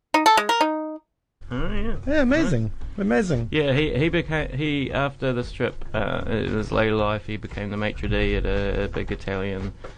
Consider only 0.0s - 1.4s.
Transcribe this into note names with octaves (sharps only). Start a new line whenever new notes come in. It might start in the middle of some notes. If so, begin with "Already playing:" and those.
D#4
A4
G#3
A#4
D#4